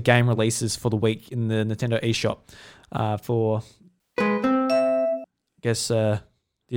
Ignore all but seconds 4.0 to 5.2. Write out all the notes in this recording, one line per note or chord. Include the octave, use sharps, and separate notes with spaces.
G#3 B4
C4
E5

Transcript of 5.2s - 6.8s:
guess, uh, the